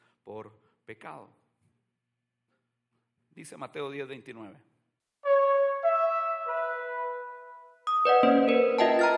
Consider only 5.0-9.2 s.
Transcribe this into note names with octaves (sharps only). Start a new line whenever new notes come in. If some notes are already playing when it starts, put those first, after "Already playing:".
C#5
E5
B4
D#6
B4 D5 D#5 F#5
A#3 C#4 C5
A#4 B4
F4 D#5 E5 G5 A5
A#5 F6 A6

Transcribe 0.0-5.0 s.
por pecado. Dice Mateo 10, 29,